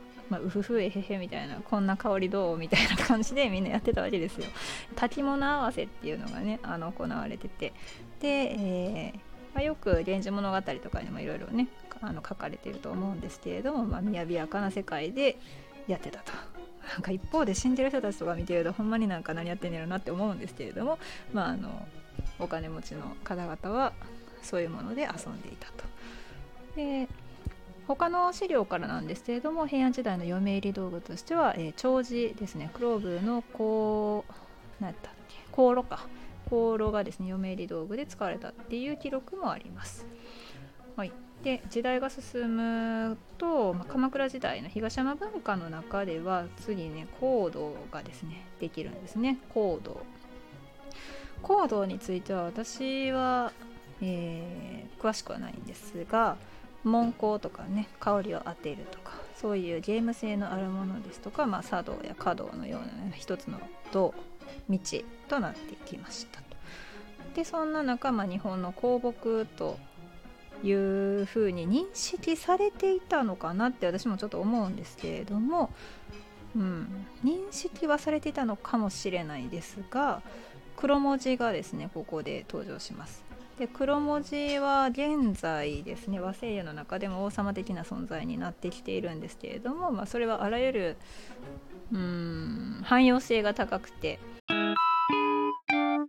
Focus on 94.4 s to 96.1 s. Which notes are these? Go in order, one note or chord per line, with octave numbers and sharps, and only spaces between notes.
G#3 E4
B5 E6
D4 G#4
D4 F5 G5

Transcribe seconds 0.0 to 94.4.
まあ、うふふえへへみたいなこんな香りどうみたいな感じでみんなやってたわけですよ。炊き物合わせっていうのがねあの行われててで、えーまあ、よく「源氏物語」とかにもいろいろねあの書かれてると思うんですけれども、まあ、雅やかな世界でやってたと。なんか一方で死んでる人たちとか見てるとほんまになんか何やってんねやろなって思うんですけれども、まあ、あのお金持ちの方々はそういうもので遊んでいたと。で他の資料からなんですけれども平安時代の嫁入り道具としては、えー、長寿ですね。クローブのこう何だっけ？香炉か。香炉がですね嫁入り道具で使われたっていう記録もあります。はい、で時代が進むと、まあ、鎌倉時代の東山文化の中では次ね香道がですねできるんですね。香道。香道については私は、えー、詳しくはないんですが文香とかね香りを当てるとかそういうゲーム性のあるものですとか、まあ、茶道や華道のような、ね、一つの道道となってきましたと。でそんな中、まあ、日本の香木というふうに認識されていたのかなって私もちょっと思うんですけれども、うん、認識はされていたのかもしれないですが黒文字がですねここで登場します。で黒文字は現在ですね和製油の中でも王様的な存在になってきているんですけれども、まあ、それはあらゆるうん汎用性が高くて